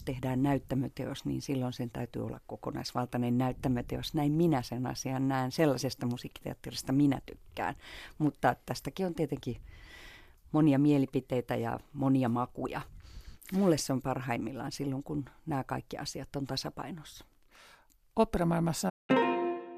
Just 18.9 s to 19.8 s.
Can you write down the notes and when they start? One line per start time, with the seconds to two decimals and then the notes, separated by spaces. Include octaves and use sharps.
19.11 C4
19.16 A#4
19.22 F4